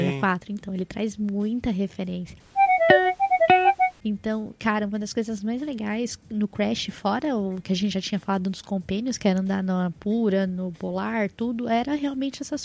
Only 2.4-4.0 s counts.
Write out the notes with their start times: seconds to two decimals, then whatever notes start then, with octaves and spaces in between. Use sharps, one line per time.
2.56 G5
2.67 F#5
2.79 E5
2.90 F#4 D5
3.05 F#5
3.19 G5
3.30 F#5
3.40 E5
3.50 F#4 F#5
3.64 G5
3.79 F#5